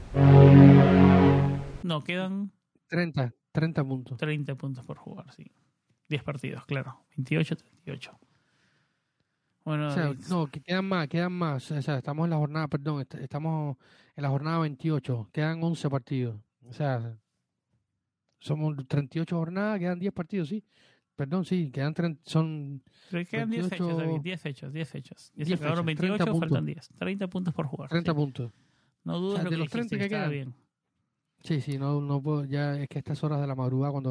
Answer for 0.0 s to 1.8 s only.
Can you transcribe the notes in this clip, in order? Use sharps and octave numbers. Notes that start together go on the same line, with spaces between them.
F#2 C#3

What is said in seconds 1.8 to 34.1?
No, quedan 30, 30 puntos. 30 puntos por jugar, sí. 10 partidos, claro. 28, 38. Bueno, O sea, no, que quedan más, quedan más. O sea, estamos en la jornada, perdón, est- estamos en la jornada 28, quedan 11 partidos. O sea, somos 38 jornadas, quedan 10 partidos, sí. Perdón, sí, quedan 30, son pero quedan 10 28 fechas, David. 10 fechas, 10 fechas. Ya se 10 acabaron fechas, 28, 30 faltan puntos. 10. 30 puntos por jugar. 30 sí. puntos. No dudes O sea, lo de que los 30 dijiste, que quedan. bien. Sí, sí, no, no puedo, ya es que a estas horas de la madrugada cuando